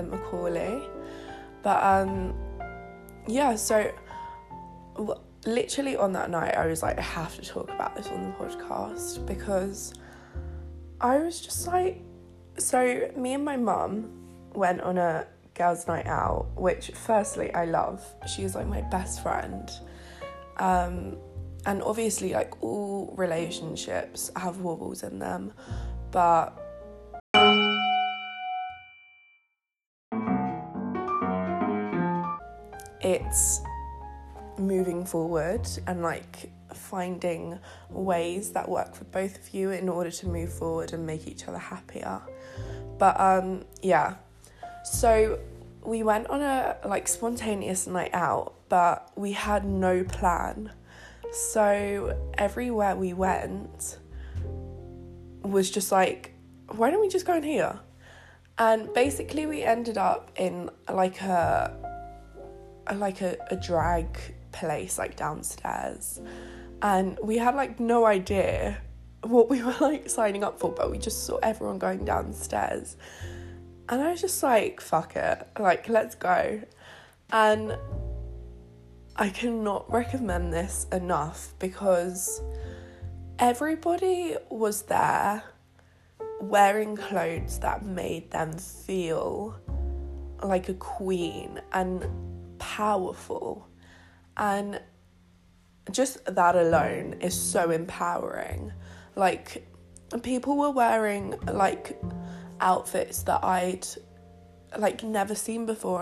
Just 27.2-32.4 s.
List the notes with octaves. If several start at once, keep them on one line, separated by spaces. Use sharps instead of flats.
G#3 F#5 E6 D7 F#7
A2
C2
E3
G1
F#4
D6
F#2
F4
G#2
F3
D6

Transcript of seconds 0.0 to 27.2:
Macaulay. But um, yeah, so literally on that night, I was like, I have to talk about this on the podcast because I was just like, so me and my mum went on a girls' night out, which firstly I love. She's like my best friend. Um, and obviously, like all relationships have wobbles in them, but